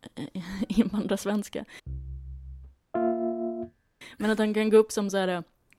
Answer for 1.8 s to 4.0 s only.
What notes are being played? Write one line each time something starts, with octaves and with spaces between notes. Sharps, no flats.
C2
A#3 F4 E5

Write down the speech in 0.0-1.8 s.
eh, invandrarsvenska.